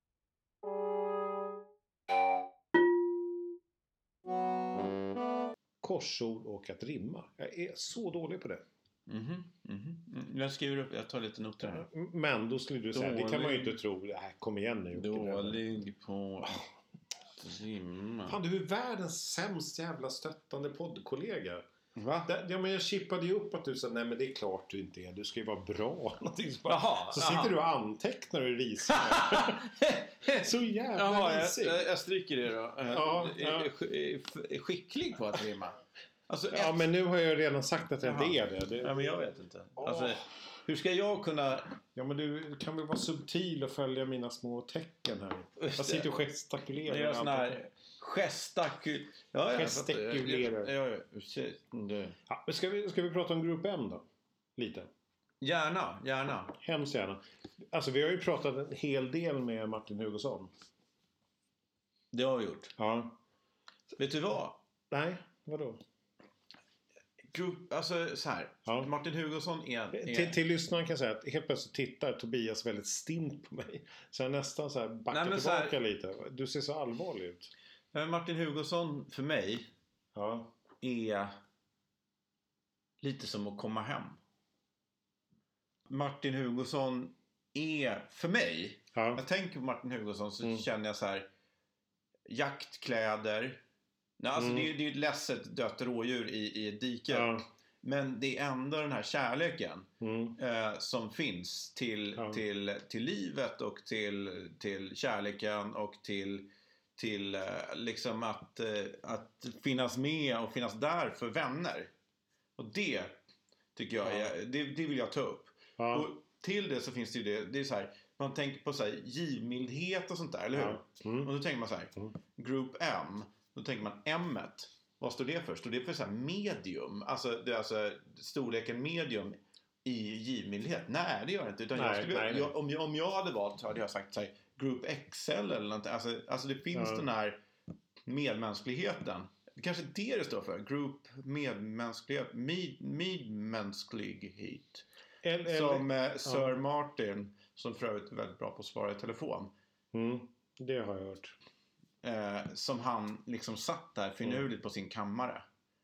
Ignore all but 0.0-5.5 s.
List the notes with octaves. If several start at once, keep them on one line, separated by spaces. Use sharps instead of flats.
G3 G#4
F#2 G5
F4
F#3 B3 F#4
G2
A3 B3 D5